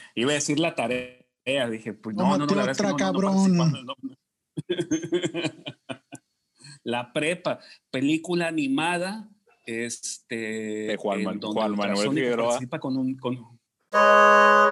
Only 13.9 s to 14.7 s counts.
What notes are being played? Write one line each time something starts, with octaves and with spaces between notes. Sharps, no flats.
G#3 B4 C#5 D#5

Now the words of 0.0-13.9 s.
Iba a decir la tarea. Dije, pues no, no, no, la otra, no, no, no cabrón. La prepa, película animada, este. De Juan Man- Juan Manuel Figueroa. con un. Con,